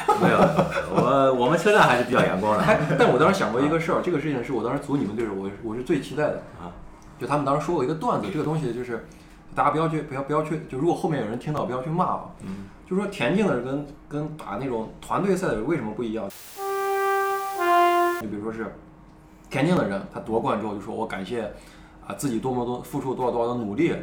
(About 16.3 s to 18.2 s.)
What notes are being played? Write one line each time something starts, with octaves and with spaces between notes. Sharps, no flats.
G4
F4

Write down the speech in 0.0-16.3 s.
没有我我们车站还是比较阳光的，哎，但我当时想过一个事儿，这个事情是我当时组你们队时，我我是最期待的啊。就他们当时说过一个段子，这个东西就是大家不要去不要不要去，就如果后面有人听到不要去骂我。嗯，就说田径的人跟跟打那种团队赛的人为什么不一样？